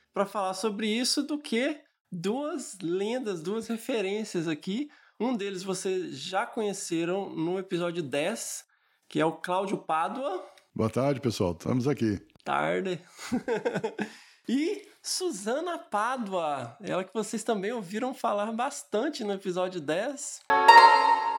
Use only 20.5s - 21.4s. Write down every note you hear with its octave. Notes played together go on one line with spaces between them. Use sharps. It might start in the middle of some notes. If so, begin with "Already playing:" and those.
Already playing: C#4 F#4 A4
A#5
C6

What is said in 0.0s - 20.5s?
para falar sobre isso do que duas lendas, duas referências aqui. Um deles vocês já conheceram no episódio 10, que é o Cláudio Pádua. Boa tarde, pessoal. Estamos aqui. Tarde. e Suzana Pádua, ela que vocês também ouviram falar bastante no episódio 10.